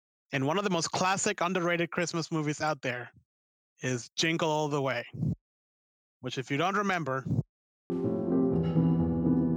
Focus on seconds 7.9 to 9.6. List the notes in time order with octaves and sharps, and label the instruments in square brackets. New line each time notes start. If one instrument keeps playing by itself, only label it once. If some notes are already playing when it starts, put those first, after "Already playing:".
Already playing: [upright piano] F3 C4 G4
A2
F3 C4 G4
E2
C3 E3 B3
E2
C3 E3 B3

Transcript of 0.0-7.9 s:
And one of the most classic underrated Christmas movies out there is Jingle All the Way, which if you don't remember